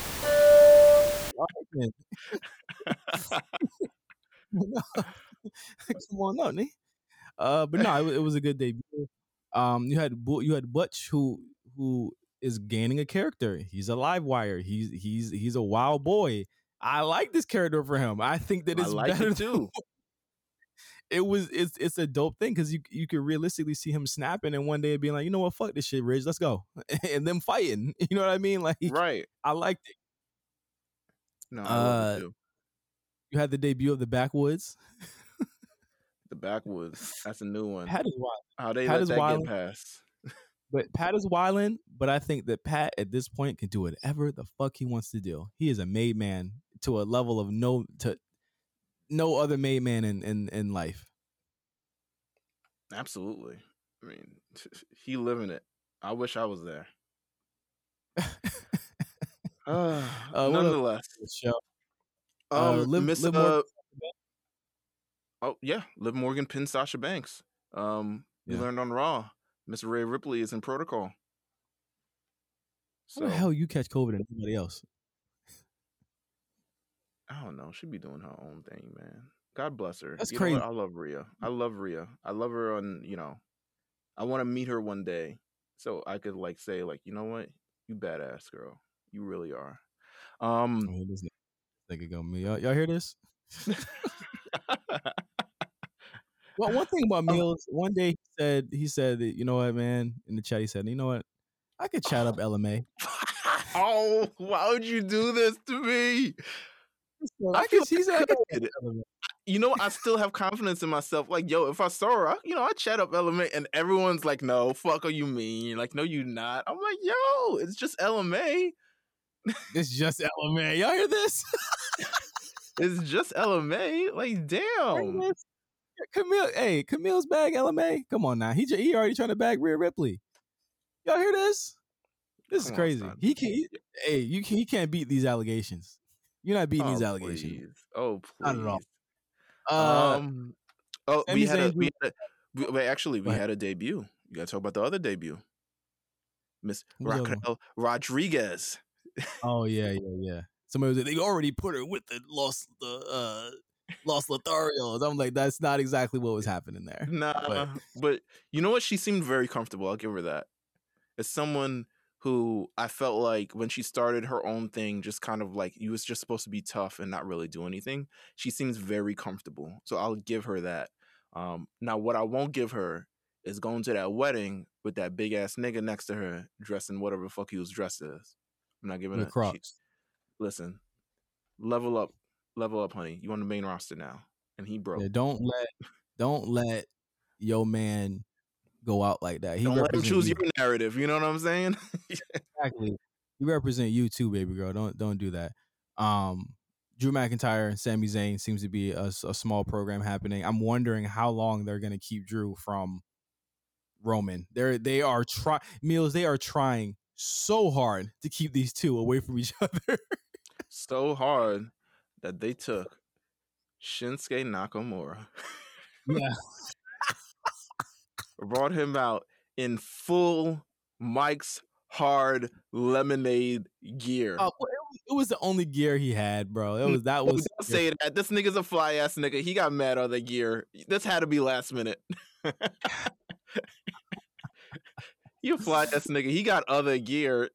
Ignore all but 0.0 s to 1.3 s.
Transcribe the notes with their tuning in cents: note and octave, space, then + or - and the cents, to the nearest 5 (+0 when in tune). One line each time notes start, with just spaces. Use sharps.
D4 +0